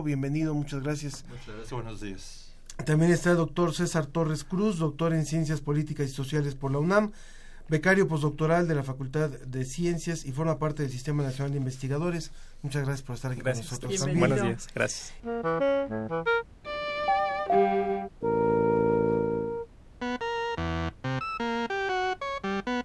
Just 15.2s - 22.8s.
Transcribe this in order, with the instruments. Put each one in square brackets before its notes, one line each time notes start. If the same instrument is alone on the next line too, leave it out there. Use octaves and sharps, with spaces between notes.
[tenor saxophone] A#3
E3
C#4
A2
E3
A#4
[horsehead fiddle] D5
[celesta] G5
[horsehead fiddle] G3 G4 [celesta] F5
[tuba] A1 [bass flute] A#4
[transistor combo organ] B3
A#4
E2
C3
E6
A#3
G4
F#4
C#5
G3
B3